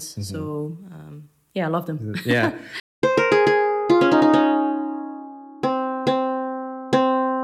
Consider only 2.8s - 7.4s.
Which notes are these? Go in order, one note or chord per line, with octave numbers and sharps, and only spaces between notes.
C5
A#4
G#4
G#4
F4
C#4
D#4
D#4
C#4
C4
C4
C4